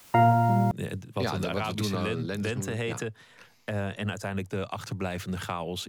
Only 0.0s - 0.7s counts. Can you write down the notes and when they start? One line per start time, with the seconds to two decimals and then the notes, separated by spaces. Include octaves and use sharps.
0.14 A#2 F5 A#5
0.49 G3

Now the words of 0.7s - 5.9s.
Wat Ja, de Arabische lente heette. Eh, en uiteindelijk de achterblijvende chaos.